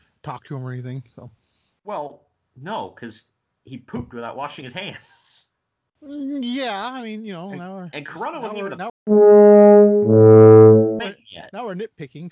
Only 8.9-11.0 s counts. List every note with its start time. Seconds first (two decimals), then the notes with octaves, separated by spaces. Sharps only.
9.09 G#3
10.05 A2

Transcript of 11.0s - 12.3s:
thing yet. now we're nitpicking.